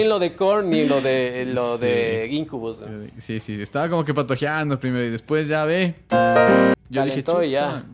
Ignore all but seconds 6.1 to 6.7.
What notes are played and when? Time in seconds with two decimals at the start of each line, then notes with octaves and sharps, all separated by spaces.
6.11 A#2 C5 F5
6.35 A#4 D#5
6.47 G3 C4